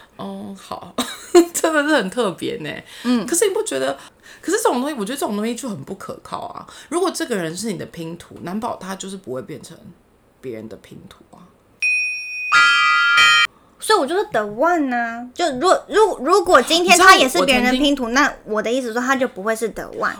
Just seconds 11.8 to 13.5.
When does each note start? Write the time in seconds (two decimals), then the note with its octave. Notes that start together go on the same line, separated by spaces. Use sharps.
11.82 D#7
12.52 D6 D#6 F6 G#6 B6 D7
13.17 D#6 A#6 B6 D7 D#7 G7